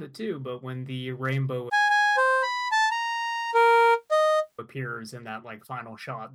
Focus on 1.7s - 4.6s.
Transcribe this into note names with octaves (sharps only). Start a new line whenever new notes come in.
G#5
G#5
C5
B5
A5
A#5
A#4
D#5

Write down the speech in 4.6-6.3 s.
appears in that like final shot,